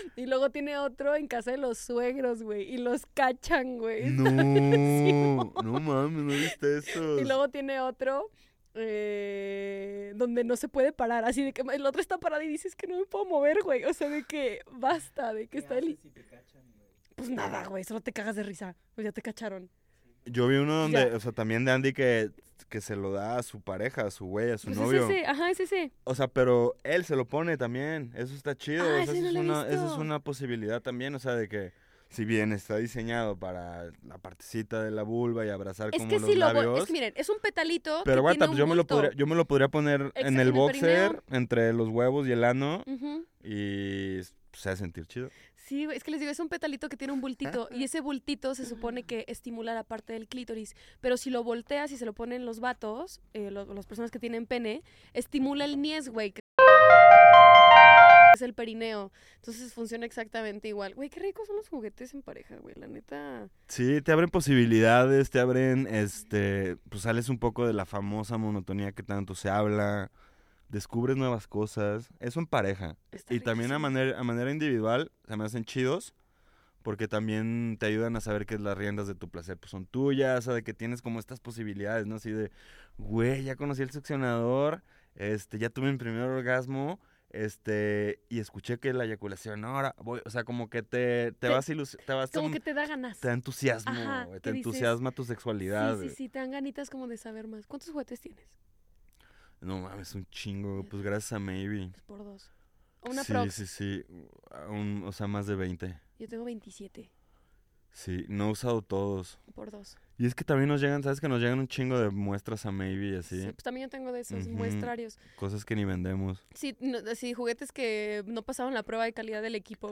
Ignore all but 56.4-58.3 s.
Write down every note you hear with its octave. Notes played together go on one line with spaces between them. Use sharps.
C5
D#5
F5
G5
C6
C6
A#5
G5
F5
G5